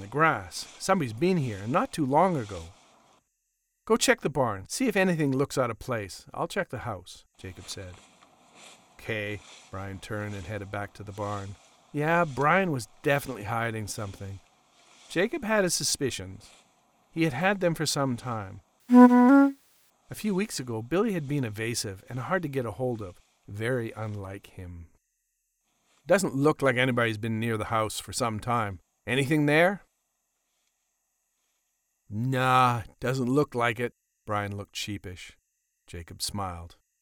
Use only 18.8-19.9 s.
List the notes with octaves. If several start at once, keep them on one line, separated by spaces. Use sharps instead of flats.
B3
B3
C#4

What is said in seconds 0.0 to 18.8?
grass. Somebody's been here, and not too long ago. Go check the barn. See if anything looks out of place. I'll check the house, Jacob said. Okay. Brian turned and headed back to the barn. Yeah, Brian was definitely hiding something. Jacob had his suspicions. He had had them for some time.